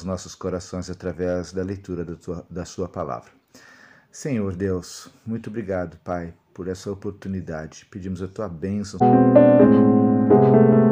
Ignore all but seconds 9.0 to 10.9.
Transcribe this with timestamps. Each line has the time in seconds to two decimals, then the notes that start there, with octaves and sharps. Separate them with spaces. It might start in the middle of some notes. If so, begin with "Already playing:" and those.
Already playing: B2 G#3 B3
9.13 C4
9.36 D4
9.59 A2 G#3 C4
10.30 C3 G#3 B3
10.54 A3
10.72 A3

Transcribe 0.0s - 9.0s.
nossos corações através da leitura da, tua, da Sua palavra. Senhor Deus, muito obrigado, Pai, por essa oportunidade. Pedimos a Tua bênção